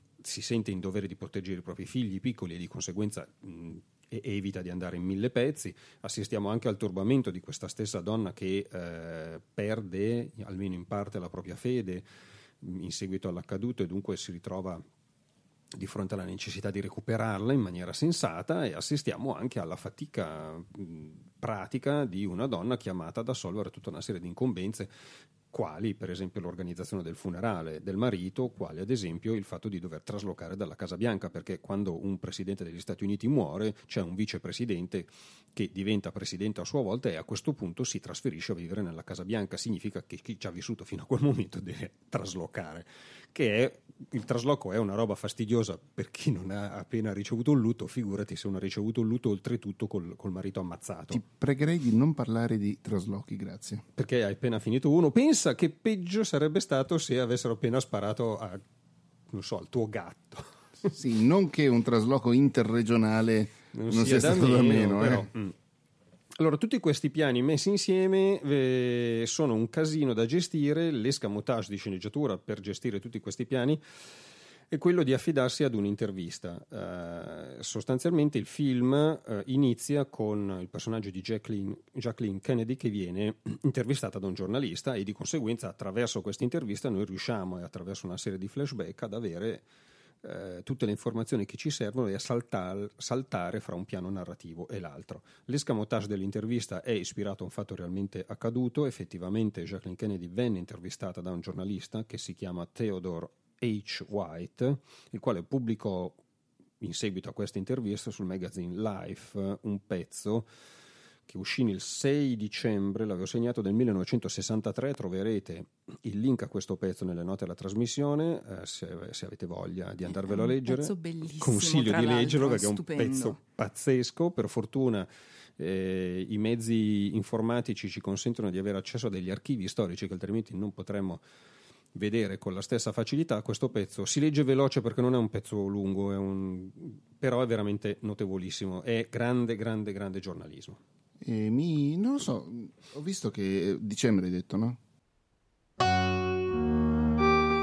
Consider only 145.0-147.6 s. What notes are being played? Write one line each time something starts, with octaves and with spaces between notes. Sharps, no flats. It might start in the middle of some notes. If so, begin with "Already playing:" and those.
F#2 F#4
D#2 A#3
G4 D6